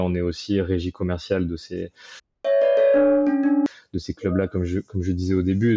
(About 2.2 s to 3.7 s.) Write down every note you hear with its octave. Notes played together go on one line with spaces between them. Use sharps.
C#5 E5
B4 D5
A4 C#5
D4
C#4
D4